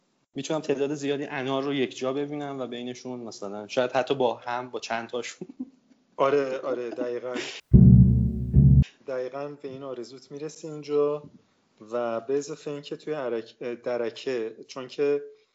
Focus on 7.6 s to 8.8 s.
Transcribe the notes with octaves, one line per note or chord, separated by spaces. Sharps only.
C#2 B2 F#3 A3
C#2 B2 F#3 A3